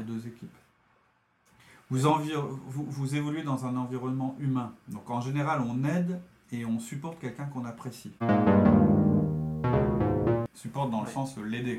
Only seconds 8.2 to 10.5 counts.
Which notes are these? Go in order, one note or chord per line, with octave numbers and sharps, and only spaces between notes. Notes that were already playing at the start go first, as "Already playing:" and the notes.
Already playing: A#2 A#3
G#2 G#3
G2 G3
D#2 D#3
B2
C#2 C#3
G#2
A#2